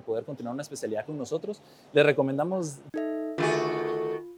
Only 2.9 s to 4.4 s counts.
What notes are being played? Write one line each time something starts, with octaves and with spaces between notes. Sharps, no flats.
D#4 A4 E5
D3 D#3 A3 F4 F#4 G#4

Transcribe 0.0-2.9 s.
poder continuar una especialidad con nosotros, les recomendamos